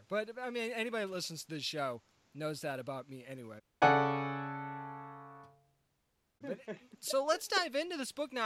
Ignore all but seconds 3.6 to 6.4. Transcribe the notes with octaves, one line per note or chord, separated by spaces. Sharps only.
C#3 A4 D5 F#5 G#5